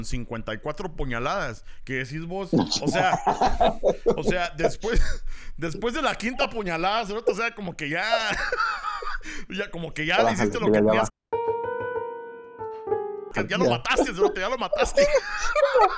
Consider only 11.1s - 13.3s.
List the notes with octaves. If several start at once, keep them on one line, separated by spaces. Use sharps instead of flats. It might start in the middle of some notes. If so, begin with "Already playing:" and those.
A#4
A#4
B4
B4
A#4
A4
G4
G#4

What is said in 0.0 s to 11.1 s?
54 puñaladas, que decís vos, o sea, o sea, después, después de la quinta puñalada, o sea, como que ya, ya como que ya hiciste lo que tenías